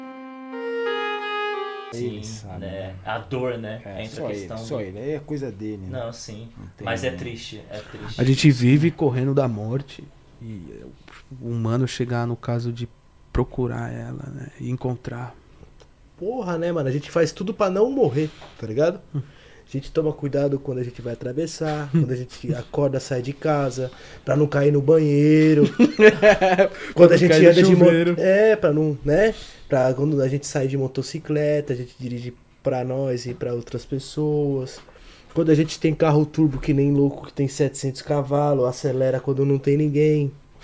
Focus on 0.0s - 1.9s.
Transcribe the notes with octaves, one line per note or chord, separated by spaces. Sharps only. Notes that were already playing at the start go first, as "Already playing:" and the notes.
Already playing: C4
A#4
G#4
G#4
G4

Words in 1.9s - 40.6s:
Sim, ele sabe. né? A dor, né? É, Entra só a ele, questão. só do- ele. Aí é coisa dele, né? Não, sim. Não Mas é triste, é triste. A gente vive correndo da morte. E o humano chegar no caso de procurar ela, né? E encontrar. Porra, né, mano? A gente faz tudo pra não morrer, tá ligado? A gente toma cuidado quando a gente vai atravessar, quando a gente acorda, sai de casa, pra não cair no banheiro. quando a gente anda de moto. É, pra não, né? Pra quando a gente sai de motocicleta, a gente dirige pra nós e pra outras pessoas. Quando a gente tem carro turbo que nem louco, que tem 700 cavalos, acelera quando não tem ninguém.